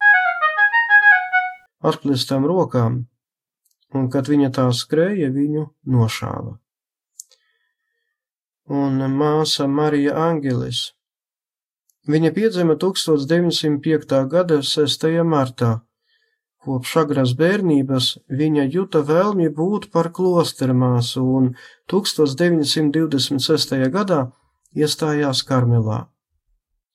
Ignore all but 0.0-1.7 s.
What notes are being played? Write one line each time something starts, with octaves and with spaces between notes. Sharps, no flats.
G#5
F#5
F5
D#5
G#5
A#5
G#5
G#5
F#5
F#5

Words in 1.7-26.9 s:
atklāstām rokām, un kad viņa tā skrēja, viņu nošāva. Un māsa Marija Angelis. Viņa piedzima 1905. gada 6. martā. Kopš agrās bērnības viņa juta vēlmi būt par klostermāsu un 1926. gadā iestājās Karmelā.